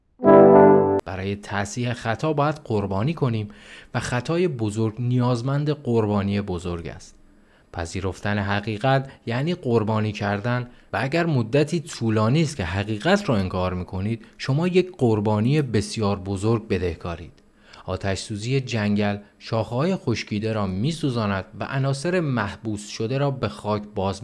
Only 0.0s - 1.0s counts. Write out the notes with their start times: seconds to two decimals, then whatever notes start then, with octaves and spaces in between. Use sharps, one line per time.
0.22 G2 D3 G3 B3 E4
0.51 D4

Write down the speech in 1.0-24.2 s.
برای تصحیح خطا باید قربانی کنیم و خطای بزرگ نیازمند قربانی بزرگ است. پذیرفتن حقیقت یعنی قربانی کردن. و اگر مدتی طولانی است که حقیقت را انکار می‌کنید شما یک قربانی بسیار بزرگ بدهکارید. آتش سوزی جنگل شاخه‌های خشکیده را میسوزاند و عناصر محبوس شده را به خاک باز